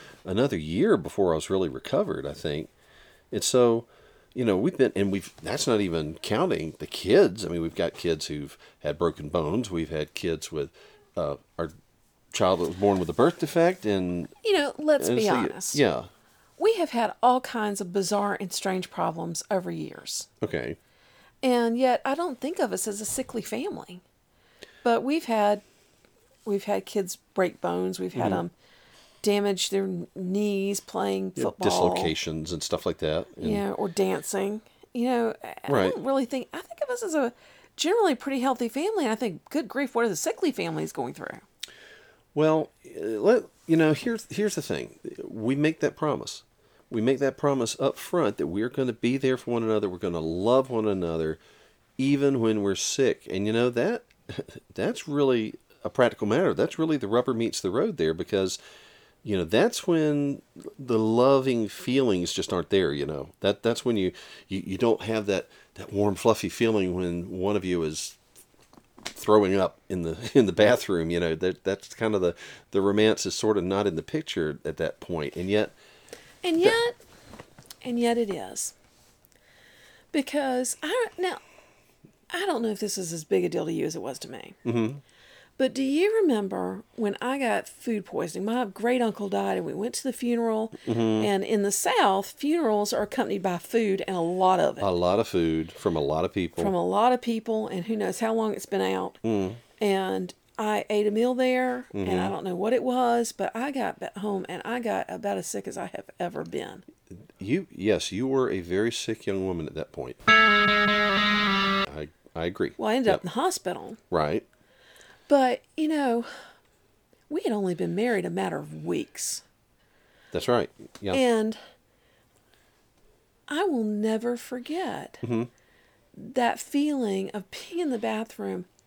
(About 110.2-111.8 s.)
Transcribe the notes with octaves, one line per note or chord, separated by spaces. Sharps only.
A3 E6 G#6 C#7 F7
G#3
G#3
G#3
G3
G#3
G3